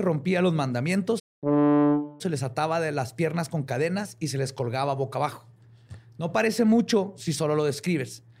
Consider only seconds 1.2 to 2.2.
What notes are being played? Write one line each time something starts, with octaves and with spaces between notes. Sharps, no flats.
D3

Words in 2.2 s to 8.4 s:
se les ataba de las piernas con cadenas y se les colgaba boca abajo. No parece mucho si solo lo describes,